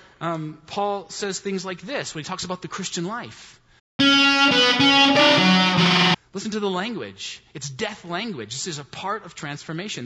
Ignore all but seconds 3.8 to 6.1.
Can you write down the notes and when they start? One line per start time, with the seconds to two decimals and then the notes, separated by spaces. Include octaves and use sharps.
4.00 C#4
4.52 B3
4.80 C#4
5.16 D#4 D5
5.37 F#3
5.77 F3 F#4